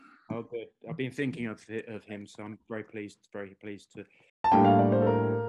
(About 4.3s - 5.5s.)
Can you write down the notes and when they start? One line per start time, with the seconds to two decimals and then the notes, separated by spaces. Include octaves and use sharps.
4.44 A5
4.51 A2 G3 A#3 D4 G5
4.65 F5
4.79 D5
4.92 C5
5.02 A4
5.07 A#4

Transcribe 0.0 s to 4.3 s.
Oh, good. I've been thinking of, of him, so I'm very pleased, very pleased to, to